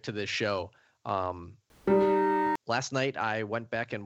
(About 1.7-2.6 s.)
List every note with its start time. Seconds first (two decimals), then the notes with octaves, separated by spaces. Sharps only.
1.87 G3 D#4